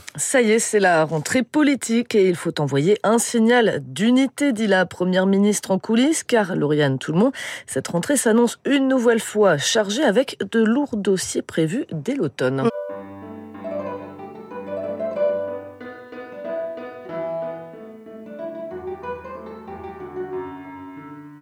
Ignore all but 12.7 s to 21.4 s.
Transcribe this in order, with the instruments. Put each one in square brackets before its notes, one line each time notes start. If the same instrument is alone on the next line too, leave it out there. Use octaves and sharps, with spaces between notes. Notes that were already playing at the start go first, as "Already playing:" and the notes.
Already playing: [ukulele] B4 D5
[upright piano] G2
A3
G2
[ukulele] E5
D5
C5
[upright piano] D3 [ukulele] B4
[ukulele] A4
[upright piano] A3 [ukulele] G4
[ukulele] A4
[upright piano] G2 [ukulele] B4
[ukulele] B4 D5
E5
[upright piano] A3 [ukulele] B4 D5
[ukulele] C5 E5
C5
[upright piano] G2 [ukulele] B4 D5
[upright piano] B3
B3
B3
[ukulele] D4
[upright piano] B3 [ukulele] E4
[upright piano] B3
[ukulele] F#4
[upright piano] E3 [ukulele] E4
[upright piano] B3
A3
A3
[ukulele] D4
[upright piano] D3 [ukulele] E4
[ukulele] E4
[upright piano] E2 [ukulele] F#4
[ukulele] G4
[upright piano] E2 [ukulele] B4
[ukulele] C5
[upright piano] A3
[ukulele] A4
[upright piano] E2 [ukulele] G4
[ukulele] G4
[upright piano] D3 [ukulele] F#4
[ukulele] F#4
[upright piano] F#2
F#2
D3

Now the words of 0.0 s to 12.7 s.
Ça y est, c'est la rentrée politique et il faut envoyer un signal d'unité, dit la première ministre en coulisses, car Lauriane tout le monde, cette rentrée s'annonce une nouvelle fois chargée avec de lourds dossiers prévus dès l'automne.